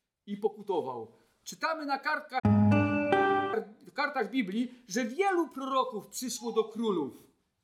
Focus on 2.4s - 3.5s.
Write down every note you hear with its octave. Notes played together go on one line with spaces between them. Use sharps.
G#2
D4
G4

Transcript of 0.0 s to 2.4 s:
i pokutował. Czytamy na